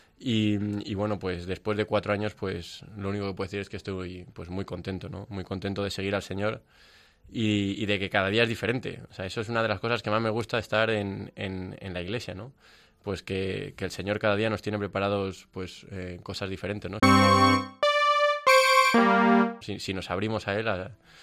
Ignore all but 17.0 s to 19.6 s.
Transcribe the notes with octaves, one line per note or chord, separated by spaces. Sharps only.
G2 C4 C#6
D5
C5 C#6 D7
G3 A#3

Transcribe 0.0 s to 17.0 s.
Y, bueno, pues después de cuatro años, pues lo único que puedo decir es que estoy pues muy contento, ¿no? Muy contento de seguir al Señor y, de que cada día es diferente. O sea, eso es una de las cosas que más me gusta estar en, en, la iglesia, ¿no? Pues que, que, el Señor cada día nos tiene preparados pues eh, cosas diferentes, ¿no?